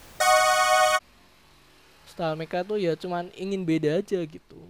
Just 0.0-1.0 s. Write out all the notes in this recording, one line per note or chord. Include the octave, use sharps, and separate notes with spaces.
D#5 F#5 C#6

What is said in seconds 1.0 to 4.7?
style mereka tuh ya cuman ingin beda aja gitu.